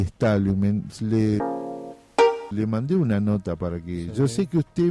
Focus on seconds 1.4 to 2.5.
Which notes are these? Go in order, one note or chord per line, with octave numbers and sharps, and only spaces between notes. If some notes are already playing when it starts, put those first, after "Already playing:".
Already playing: C#3 F3 A#3
G4 A#4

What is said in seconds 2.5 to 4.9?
le mandé una nota para que... Sí. Yo sé que usted